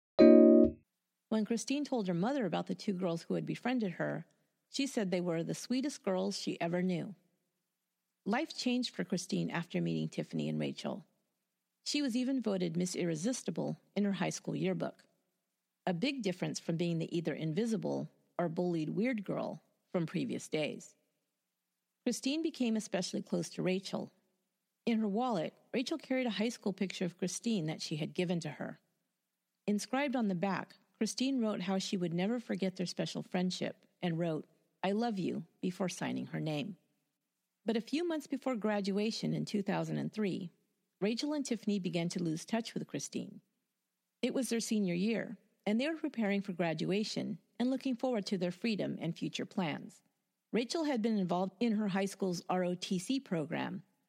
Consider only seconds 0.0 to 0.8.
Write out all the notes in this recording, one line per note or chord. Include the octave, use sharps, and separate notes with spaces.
A#3 D4 E4 F#4 C#5 D#5